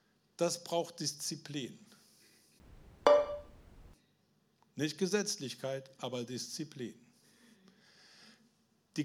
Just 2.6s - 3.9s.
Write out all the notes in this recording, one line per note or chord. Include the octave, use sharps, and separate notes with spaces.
D5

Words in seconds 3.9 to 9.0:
Nicht Gesetzlichkeit, aber Disziplin. Die